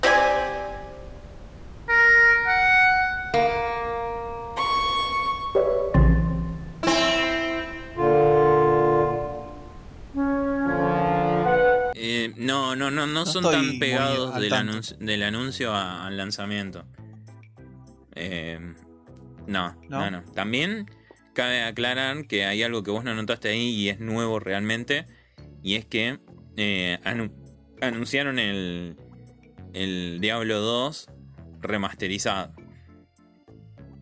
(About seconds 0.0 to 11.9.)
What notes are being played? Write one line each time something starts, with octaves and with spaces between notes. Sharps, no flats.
C4 G4 D5 G#5
A#4
F#5
A#3
C#6
G4 B4 C#5 D5 E5
A#1 C#3 E3 C4 C6 A6
C4 E4
A#2 D3 F4
C#4
A#2 D3 F3
B4 F#5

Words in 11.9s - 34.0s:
Eh, no, no, no, no, No son tan pegados del, anuncio, del anuncio a- al lanzamiento. Eh, no, no, ¿No? no, También cabe aclarar que hay algo que vos no notaste ahí y es nuevo realmente. Y es que eh, anu- anunciaron el, el Diablo 2 remasterizado.